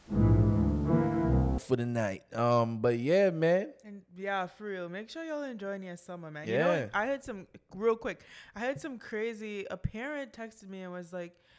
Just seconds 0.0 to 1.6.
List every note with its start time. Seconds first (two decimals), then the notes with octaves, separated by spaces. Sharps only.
0.10 A#1 G#2 E3
0.55 D2
0.85 E3 A#3
1.27 C2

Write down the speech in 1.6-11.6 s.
for the night. Um, but yeah, man. And yeah, for real. Make sure y'all enjoying your summer, man. You Yeah. know, I had some real quick. I had some crazy. A parent texted me and was like,